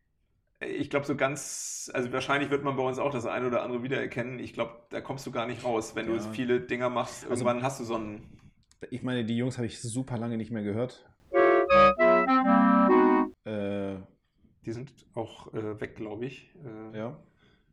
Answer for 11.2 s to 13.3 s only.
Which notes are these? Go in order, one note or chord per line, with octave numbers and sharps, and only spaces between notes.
E4 F4 G4 A4 C#5
C2 C#5 D#6
F#3 B3 F4 G#4 E5
C4
G3 A#3 C4
G#3 B3 C4 D#4 F#4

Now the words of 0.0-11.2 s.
ich glaube, so ganz, also wahrscheinlich wird man bei uns auch das eine oder andere wiedererkennen. Ich glaube, da kommst du gar nicht raus. Wenn Ja. du viele Dinger machst, Also- irgendwann hast du so einen, Ich meine, die Jungs habe ich super lange nicht mehr gehört.